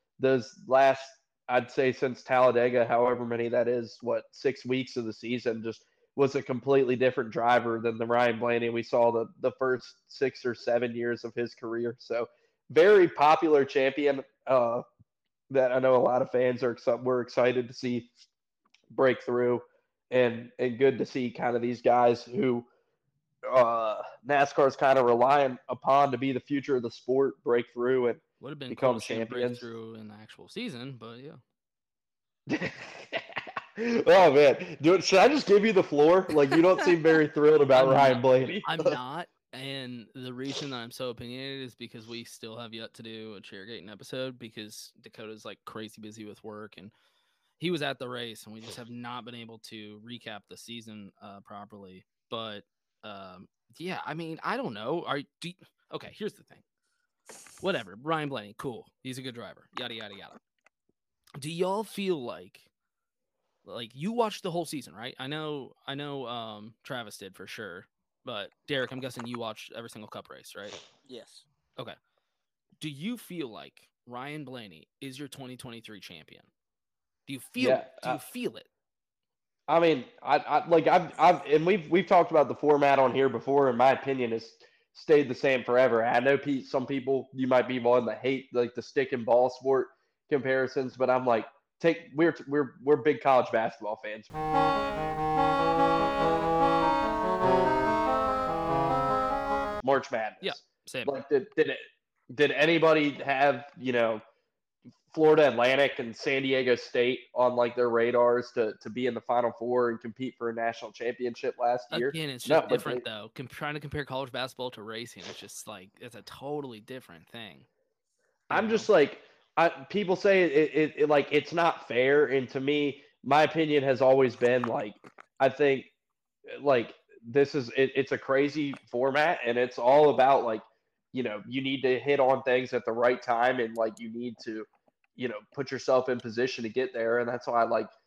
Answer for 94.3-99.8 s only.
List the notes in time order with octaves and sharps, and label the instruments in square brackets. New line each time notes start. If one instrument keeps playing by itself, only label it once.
[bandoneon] D#3
C#4
G#3
D#3
D#3
C#4
E3
C#4
G#3
E3
E3
C#4
D#4
A3
F#3
C3
D#4
A3
C4
G#3
E3
C#3
C4
G#3
C#4
G#3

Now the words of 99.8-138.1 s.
March Madness. Yeah, same. Like did did it did anybody have you know Florida Atlantic and San Diego State on like their radars to to be in the Final Four and compete for a national championship last year? Again, it's just no, different they, though. Com- trying to compare college basketball to racing, it's just like it's a totally different thing. I'm know? just like I, people say it, it, it, like it's not fair, and to me, my opinion has always been like I think like this is it, it's a crazy format, and it's all about like you know you need to hit on things at the right time, and like you need to you know put yourself in position to get there, and that's why I like